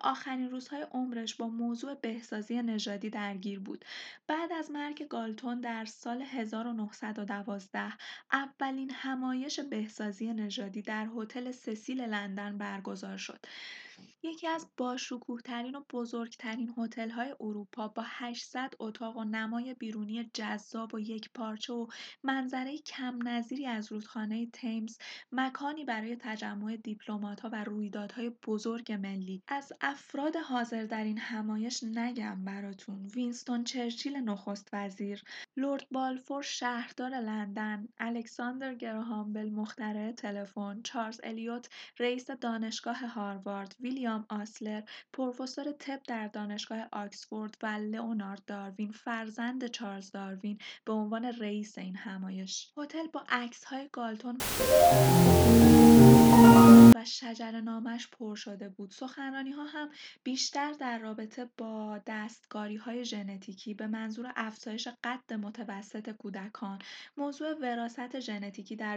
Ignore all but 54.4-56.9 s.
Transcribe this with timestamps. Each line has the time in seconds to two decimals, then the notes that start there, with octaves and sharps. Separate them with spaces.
54.60 C5
54.70 D#5
54.80 F5
54.90 C3 G#5
55.08 F3
55.25 F2
55.44 A#3
55.61 D#3 G#5
55.79 A#3
55.96 C3
56.14 C3
56.32 A#3 A#5
56.44 F6
56.50 A#2
56.56 D#6
56.68 A#2